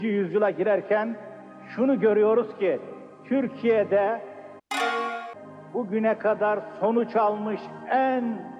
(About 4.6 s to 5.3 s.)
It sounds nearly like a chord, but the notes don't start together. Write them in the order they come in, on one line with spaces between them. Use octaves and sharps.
G#4 D4 F#4 A#3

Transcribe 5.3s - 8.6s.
bugüne kadar sonuç almış en